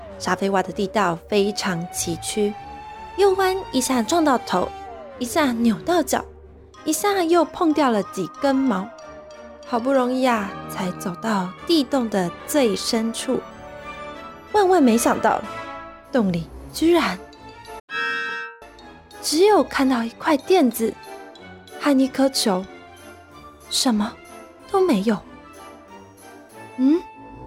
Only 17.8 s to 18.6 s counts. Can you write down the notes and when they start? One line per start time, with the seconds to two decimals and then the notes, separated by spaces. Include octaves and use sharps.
17.91 A#4 A#5 E6 G6 G#6 A#6